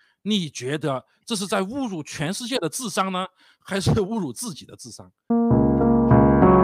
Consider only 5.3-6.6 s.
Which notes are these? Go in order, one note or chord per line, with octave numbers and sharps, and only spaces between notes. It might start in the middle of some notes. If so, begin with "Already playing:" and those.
Already playing: A#3
C#2
A#3
C#2
F#3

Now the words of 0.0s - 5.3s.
你觉得这是在侮辱全世界的智商呢，还是侮辱自己的智商？